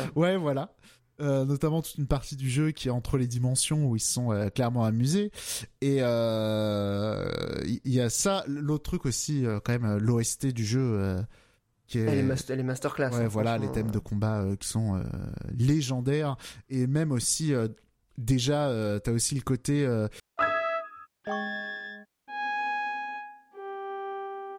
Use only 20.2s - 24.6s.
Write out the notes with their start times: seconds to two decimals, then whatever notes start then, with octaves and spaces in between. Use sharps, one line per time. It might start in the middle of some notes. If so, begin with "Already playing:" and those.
20.39 E5 D#6 E6 G#6
21.27 G#3 D#5 G5 C#6 G#6 A6
22.31 G#5
23.55 G4